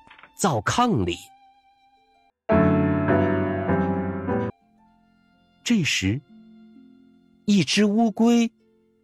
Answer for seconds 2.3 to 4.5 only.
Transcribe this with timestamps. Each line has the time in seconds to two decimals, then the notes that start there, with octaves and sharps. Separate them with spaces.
2.49 F#2 D3 A3 E4
3.08 G2 F#3 B3 E4
3.68 F#2 E3 G3 C4
4.28 A2 G3 B3